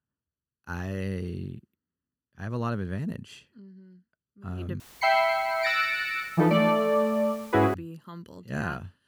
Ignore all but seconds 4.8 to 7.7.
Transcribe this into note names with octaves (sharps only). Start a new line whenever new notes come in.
E5 G5 B5 C7 C#7
E6 F#6 A6 A#6 C#7 D7
E3 F3 D#4 A4 B4
A3 A4 D5
G#2 C#4 E4 F#4 G#4 B4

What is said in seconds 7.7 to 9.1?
be humbled. Yeah.